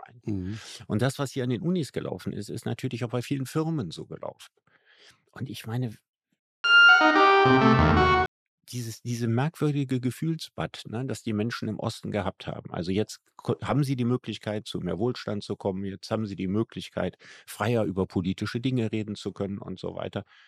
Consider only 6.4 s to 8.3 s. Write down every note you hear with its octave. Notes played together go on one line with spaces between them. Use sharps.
F6
F#5
D#4
G4
C3
A3
D#2
F#4